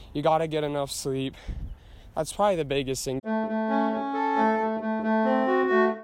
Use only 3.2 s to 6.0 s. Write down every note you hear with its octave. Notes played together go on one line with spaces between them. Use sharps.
A3
A3
C#4
C#4
A4
A3
A3
A3
A3
C4
F#4
A3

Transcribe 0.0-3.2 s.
You got to get enough sleep. That's probably the biggest thing.